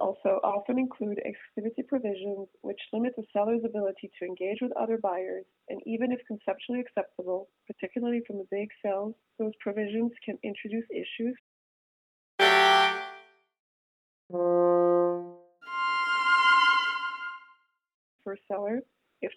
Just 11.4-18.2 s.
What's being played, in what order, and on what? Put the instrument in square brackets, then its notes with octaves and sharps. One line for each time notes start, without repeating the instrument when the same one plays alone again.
[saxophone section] F#3 A3 G4
[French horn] F3
[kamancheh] C6 F6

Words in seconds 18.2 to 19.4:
for a seller if